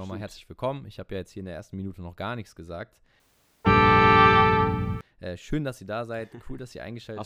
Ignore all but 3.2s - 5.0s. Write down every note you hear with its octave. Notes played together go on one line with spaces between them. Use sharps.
F1 A#1 G2 G4 A4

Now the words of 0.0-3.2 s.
nochmal herzlich willkommen. Ich habe ja jetzt hier in der ersten Minute noch gar nichts gesagt.